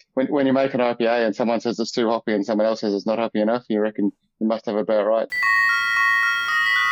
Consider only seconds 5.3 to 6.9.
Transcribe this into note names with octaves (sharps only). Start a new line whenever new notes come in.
B6
C#6 A#6
A#6
F6
C#6
F6
D#6 A#6
B6
F#6